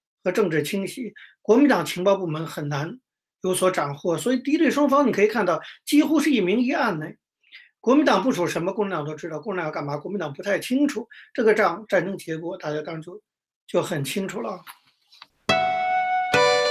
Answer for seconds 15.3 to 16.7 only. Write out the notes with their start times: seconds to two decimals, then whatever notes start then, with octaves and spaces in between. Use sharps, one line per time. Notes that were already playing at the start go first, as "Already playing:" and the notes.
15.49 E5 F#5
16.34 B4 D5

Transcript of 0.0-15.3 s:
和政治清洗，国民党情报部门很难有所斩获。所以敌对双方你可以看到，几乎是一明一暗的。国民党部署什么，共产党都知道；共产党要干嘛，国民党不太清楚。这个仗战争结果，大家当然就就很清楚了。